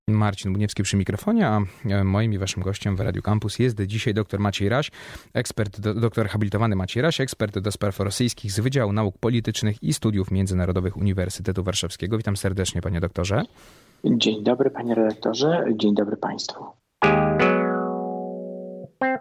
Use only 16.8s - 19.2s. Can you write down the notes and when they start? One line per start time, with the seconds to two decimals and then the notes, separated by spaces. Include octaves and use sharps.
17.02 D#2 G#3 G4 G#5
17.39 F#3 G#3 B3
19.01 C4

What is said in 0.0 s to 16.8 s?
Marcin Buniewski przy mikrofonie, a e, moim i waszym gościem w Radio Campus jest dzisiaj dr Maciej Raś, ekspert, do, doktor habilitowany Maciej Raś, ekspert do spraw rosyjskich z Wydziału Nauk Politycznych i Studiów Międzynarodowych Uniwersytetu Warszawskiego. Witam serdecznie, panie doktorze. Dzień dobry, panie redaktorze, dzień dobry państwu.